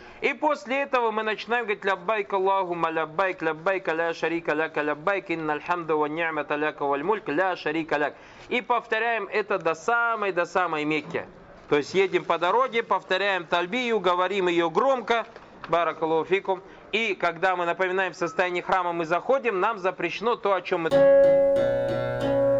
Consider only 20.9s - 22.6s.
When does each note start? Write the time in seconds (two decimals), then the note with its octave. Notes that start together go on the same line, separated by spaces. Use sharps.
20.91 F#3 C#4
21.24 F#3
21.56 B2
21.88 B2
22.20 B3 C#4